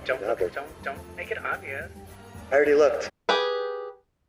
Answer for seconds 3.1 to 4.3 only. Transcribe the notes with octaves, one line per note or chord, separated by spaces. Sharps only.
G4 G#4 B4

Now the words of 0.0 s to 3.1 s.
Don't Another. look. Don't don't make it obvious. I already looked.